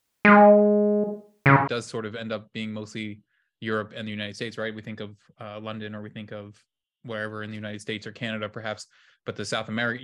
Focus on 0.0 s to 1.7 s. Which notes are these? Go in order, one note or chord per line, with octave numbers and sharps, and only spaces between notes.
G#3
C#3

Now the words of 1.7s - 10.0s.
does sort of end up being mostly Europe and the United States, right? We think of uh, London or we think of wherever in the United States or Canada, perhaps, but the South America,